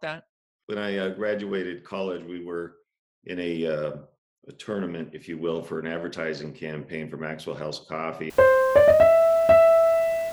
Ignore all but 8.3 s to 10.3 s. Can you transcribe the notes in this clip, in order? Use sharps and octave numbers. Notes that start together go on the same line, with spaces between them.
C5
D5
D#5
E5
E5